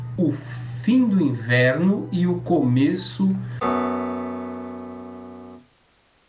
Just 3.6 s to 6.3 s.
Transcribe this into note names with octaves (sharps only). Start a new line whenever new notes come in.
F#2 A3 B3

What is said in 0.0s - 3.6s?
o fim do inverno e o começo